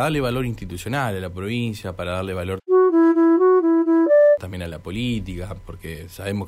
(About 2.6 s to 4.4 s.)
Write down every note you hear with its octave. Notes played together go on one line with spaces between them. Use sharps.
F#4
E4
E4
F#4
E4
E4
D5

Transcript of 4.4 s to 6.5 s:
también a la política, porque sabemos